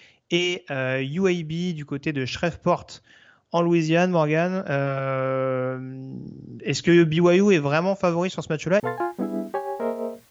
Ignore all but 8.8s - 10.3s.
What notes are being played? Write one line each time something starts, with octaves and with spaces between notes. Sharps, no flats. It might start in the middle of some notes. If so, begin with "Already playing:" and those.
B2 A4 B4 F5 C6 A6
F4 G#5
G3 B3 D4 E4 G#4 E5
G4 C#5 G#5
A#3 G#4 A#4 C5 D#5 E5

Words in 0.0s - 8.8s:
et euh, UAB du côté de Shreveport en Louisiane, Morgan. Euh, Est-ce que BYU est vraiment favori sur ce match-là?